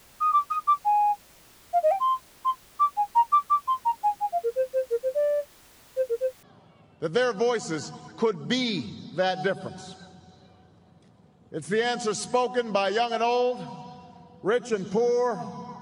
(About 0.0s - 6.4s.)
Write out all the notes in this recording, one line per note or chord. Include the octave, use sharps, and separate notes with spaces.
D#6
D6
D#6
D6
G#5
F5
D#5
G5
C6
C6
D6
G#5
A#5
D6
D6
C6
A#5
G#5
G#5
F5
A#4
C5
C5
A#4
C5
D5
C5
A#4
C5